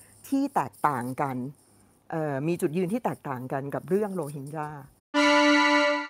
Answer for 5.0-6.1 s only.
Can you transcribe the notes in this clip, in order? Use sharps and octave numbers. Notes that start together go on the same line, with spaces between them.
D4 B5 F6 B6 C#7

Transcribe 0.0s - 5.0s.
ที่แตกต่างกันมีจุดยืนที่แตกต่างกันกับเรื่องโรฮิงญา